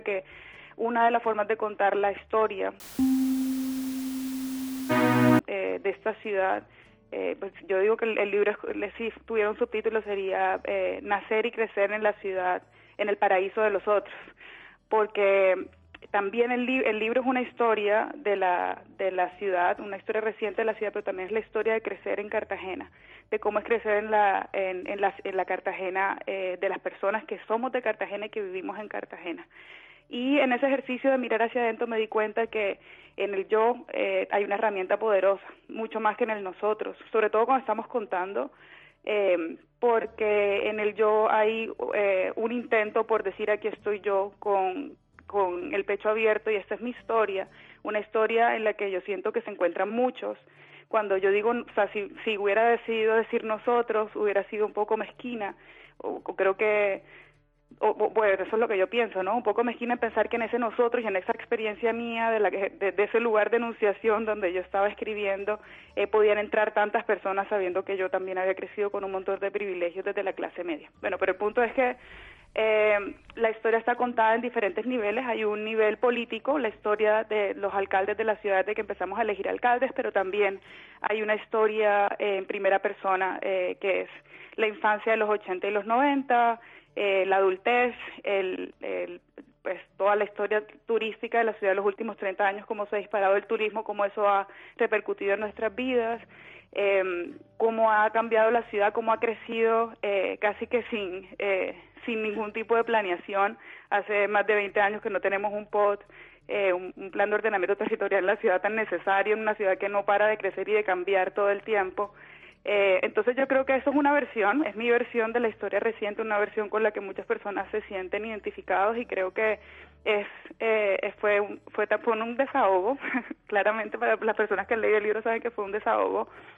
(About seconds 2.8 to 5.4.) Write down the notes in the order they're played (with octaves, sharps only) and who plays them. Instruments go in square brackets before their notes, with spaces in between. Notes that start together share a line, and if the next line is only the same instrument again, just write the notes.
[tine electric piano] C4
[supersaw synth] B2 B3 D#4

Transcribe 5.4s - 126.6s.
de esta ciudad pues yo digo que el, libro, si tuviera un subtítulo, sería Nacer y crecer en la ciudad en el paraíso de los otros, porque también el, el, libro es una historia de la, de la ciudad, una historia reciente de la ciudad, pero también es la historia de crecer en Cartagena, de cómo es crecer en la, en, en la, en la Cartagena, eh, de las personas que somos de Cartagena y que vivimos en Cartagena. Y en ese ejercicio de mirar hacia adentro me di cuenta que en el yo eh, hay una herramienta poderosa, mucho más que en el nosotros, sobre todo cuando estamos contando eh, porque en el yo hay eh, un intento por decir aquí estoy yo con, con el pecho abierto y esta es mi historia, una historia en la que yo siento que se encuentran muchos. Cuando yo digo, o sea, si, si hubiera decidido decir nosotros, hubiera sido un poco mezquina, o creo que o, bueno, eso es lo que yo pienso, ¿no? Un poco mezquina pensar que en ese nosotros y en esa experiencia mía de, la de, ese lugar de enunciación donde yo estaba escribiendo, eh, podían entrar tantas personas sabiendo que yo también había crecido con un montón de privilegios desde la clase media. Bueno, pero el punto es que eh, la historia está contada en diferentes niveles. Hay un nivel político, la historia de los alcaldes de la ciudad, de que empezamos a elegir alcaldes, pero también hay una historia eh, en primera persona eh, que es la infancia de los 80 y los 90, eh, la adultez, el, pues toda la historia turística de la ciudad de los últimos 30 años, cómo se ha disparado el turismo, cómo eso ha repercutido en nuestras vidas, eh, cómo ha cambiado la ciudad, cómo ha crecido eh, casi que sin, eh, sin ningún tipo de planeación. Hace más de 20 años que no tenemos un POT, eh, un, plan de ordenamiento territorial en la ciudad tan necesario, en una ciudad que no para de crecer y de cambiar todo el tiempo. Eh, entonces yo creo que eso es una versión, es mi versión de la historia reciente, una versión con la que muchas personas se sienten identificados y creo que es eh, fue un, fue, fue un desahogo, claramente para las personas que han leído el libro saben que fue un desahogo,